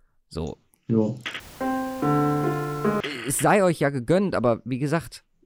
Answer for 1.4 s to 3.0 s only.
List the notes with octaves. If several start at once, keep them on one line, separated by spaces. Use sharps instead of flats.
C4
D3
F4
G#3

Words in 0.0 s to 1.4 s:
So. Ja.